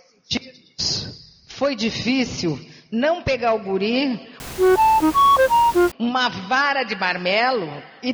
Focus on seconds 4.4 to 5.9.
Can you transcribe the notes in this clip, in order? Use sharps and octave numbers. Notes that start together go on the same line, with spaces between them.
F#4
A5
D#4
C#6
C5
A#5
F4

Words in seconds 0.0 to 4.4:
sentidos, foi difícil não pegar o guri,